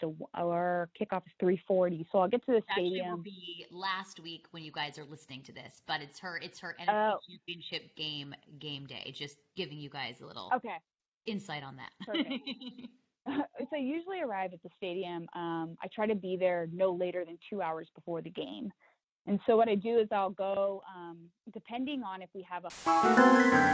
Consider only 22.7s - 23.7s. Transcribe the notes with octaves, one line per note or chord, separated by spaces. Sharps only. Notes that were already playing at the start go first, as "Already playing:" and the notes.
E4 G#5 C#6 E6
A3 A#3 F#4
B3 C4 A#4 C6 F#6 G#6 A6
G#6 B6
F#2 D3 G5 G6